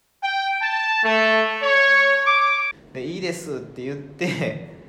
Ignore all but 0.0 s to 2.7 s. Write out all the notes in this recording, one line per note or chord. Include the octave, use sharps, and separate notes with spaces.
G5
A5
A3
C#5
D6